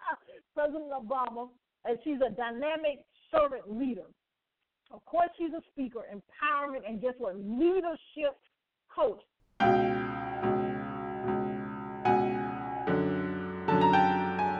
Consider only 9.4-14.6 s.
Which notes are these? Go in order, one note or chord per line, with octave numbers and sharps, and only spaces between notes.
C#2 B2 F5 G5
C#2 B2
C#2 B2
C#2 B2 F#5 G#5
F#2 D3
F#2 D3 A5
A#5
G5 A5
G#5